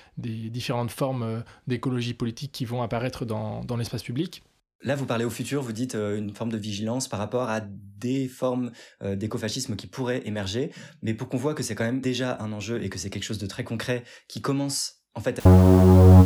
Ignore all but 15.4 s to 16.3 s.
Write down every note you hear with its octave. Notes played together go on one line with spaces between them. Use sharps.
F#2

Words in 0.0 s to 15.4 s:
différentes formes euh, d'écologie politique qui vont apparaître dans, l'espace public. Là, vous parlez au futur, vous dites euh, une forme de vigilance par rapport à des formes euh, d'écofascisme qui pourraient émerger, mais pour qu'on voit que c'est quand même déjà un enjeu et que c'est quelque chose de très concret qui commence en fait